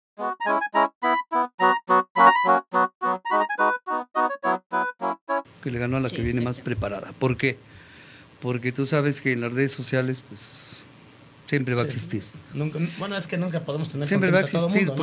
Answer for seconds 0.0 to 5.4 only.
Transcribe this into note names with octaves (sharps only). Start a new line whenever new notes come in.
G#3 B3 F#4
A#5
G#3 C#4 E4 G#5
G#5
G#3 C#4 E4 A#5
B3 E4 B5
B3 E4
F#3 B3 F#4 A#5
F#3 B3 F#4
F#3 A#3 C#4 F#4 B5
A#5
B5
F#3 A#3 C#4 F#4
F#3 B3 F#4
F#3 B3 F#4
A#5
G#3 D#4 F#4 B5
A#5
G#5
G#3 D#4 F#4 B4
B3 D#4 F#4
B3 D#4 F#4 D#5
C#5
F#3 B3 E4 C#5
F#3 B3 E4 B4
F#3 A#3 C#4 E4
C#4 E4 C#5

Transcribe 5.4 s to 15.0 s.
que le ganó a la Sí, que viene más preparada. ¿Por qué? Porque tú sabes que en las redes sociales pues siempre va a existir. Nunca- bueno, es que nunca podemos tener Siempre va a contentos a todo existir, mundo,